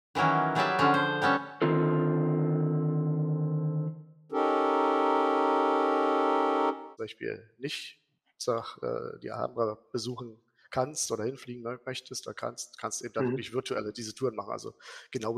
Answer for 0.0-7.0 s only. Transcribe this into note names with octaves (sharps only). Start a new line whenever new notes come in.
D#3 E3 F#3 A#3 C#4
F#3 G3 G#4 B4 D5 E5
D3 F3 C#4
C5
G3 B3 C#4 A4
D3 D#3 C4 F4 A4
C#4 D#4 G4 A4 A#4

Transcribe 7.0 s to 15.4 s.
Beispiel nicht sag, äh, die Alhambra besuchen kannst oder hinfliegen möchtest, da kannst, kannst eben dann mhm. wirklich virtuelle diese Touren machen. Also genau